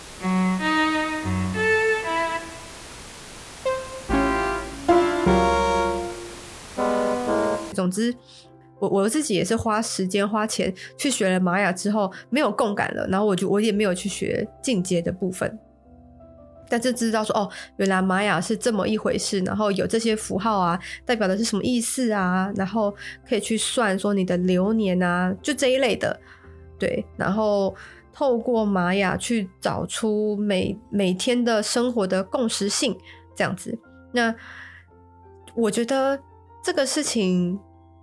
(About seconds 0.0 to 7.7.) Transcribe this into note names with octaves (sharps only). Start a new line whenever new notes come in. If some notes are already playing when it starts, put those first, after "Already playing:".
F#3
D#4
F#2
A4
E4
C5
A1 C#4 E4 F4 G4
D4 E4 F4
C#2 F#3 G3 A#4 C#5
G3 G#3 B3
A2 G#3 A#3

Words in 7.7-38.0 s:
总之，我我自己也是花时间花钱去学了玛雅之后，没有共感了，然后我就我也没有去学进阶的部分。但是知道说哦，原来玛雅是这么一回事，然后有这些符号啊，代表的是什么意思啊？然后可以去算说你的流年啊，就这一类的，对。然后透过玛雅去找出每每天的生活的共识性，这样子。那我觉得这个事情